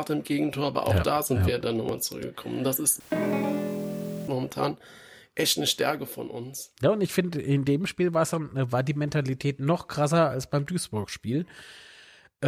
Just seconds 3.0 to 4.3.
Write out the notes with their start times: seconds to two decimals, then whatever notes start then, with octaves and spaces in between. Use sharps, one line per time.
3.12 E2 B2 G#3 B3 D#4
3.23 D4
3.33 C#4
3.43 D4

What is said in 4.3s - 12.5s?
momentan echt eine Stärke von uns. Ja, und ich finde, in dem Spiel war's dann, äh, war die Mentalität noch krasser als beim Duisburg-Spiel, äh,